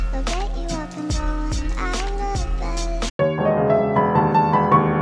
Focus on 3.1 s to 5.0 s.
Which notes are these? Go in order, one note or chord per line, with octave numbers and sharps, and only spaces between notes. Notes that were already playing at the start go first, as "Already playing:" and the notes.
D#2 C#5
E1
D#5
C#3
E5
E1
E1 B5
D#2 A5
E1 A5
E1 B5
D#2 C#6